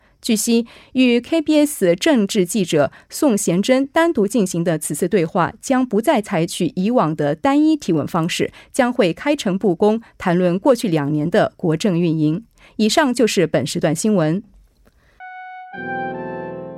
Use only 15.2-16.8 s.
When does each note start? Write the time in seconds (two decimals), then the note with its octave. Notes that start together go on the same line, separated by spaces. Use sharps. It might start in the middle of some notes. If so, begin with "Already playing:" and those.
Already playing: F#5
15.73 E2 B2 F#3 A3 C4 G5
16.13 A5